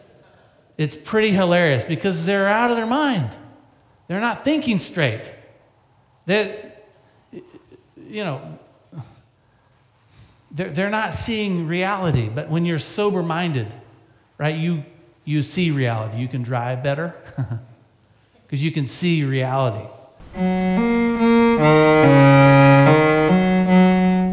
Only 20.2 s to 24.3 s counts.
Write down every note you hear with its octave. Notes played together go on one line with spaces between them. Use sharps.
F#3
A#3
A#3
D#3
C#3
D#3
F#3
F#3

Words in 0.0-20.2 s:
It's pretty hilarious because they're out of their mind. They're not thinking straight. That, you know, they're, they're not seeing reality. But when you're sober minded, right, you, you see reality. You can drive better because you can see reality.